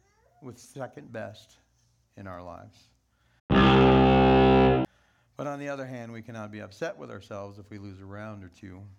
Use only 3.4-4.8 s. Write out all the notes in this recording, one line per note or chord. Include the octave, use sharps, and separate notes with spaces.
C2